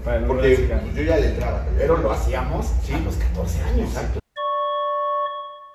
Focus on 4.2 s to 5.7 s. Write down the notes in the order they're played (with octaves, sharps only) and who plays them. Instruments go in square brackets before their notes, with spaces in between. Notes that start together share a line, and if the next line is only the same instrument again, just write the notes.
[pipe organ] D5 C#6